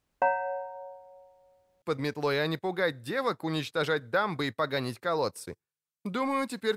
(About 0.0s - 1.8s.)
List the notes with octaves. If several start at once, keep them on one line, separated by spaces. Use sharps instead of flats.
C#5 F#5 A#5